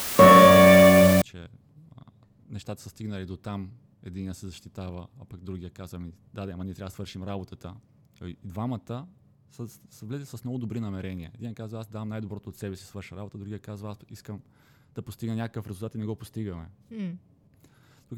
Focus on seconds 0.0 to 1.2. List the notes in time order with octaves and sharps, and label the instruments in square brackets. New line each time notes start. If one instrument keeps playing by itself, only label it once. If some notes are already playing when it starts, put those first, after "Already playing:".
[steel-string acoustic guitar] F#2 C#5 [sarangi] D5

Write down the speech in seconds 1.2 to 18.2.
че а, нещата са стигнали до там, един се защитава, а пък другия казва ми, да, да, ама ние трябва да свършим работата. И двамата са, са влезли с много добри намерения. Един казва, аз давам най-доброто от себе си, свърша работа, другия казва, аз искам да постигна някакъв резултат и не го постигаме. М. Тук